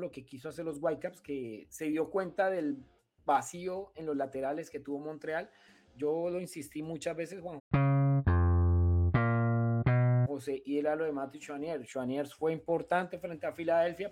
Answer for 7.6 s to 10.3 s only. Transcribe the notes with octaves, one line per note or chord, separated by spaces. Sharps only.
C#3
F2
A#2
B2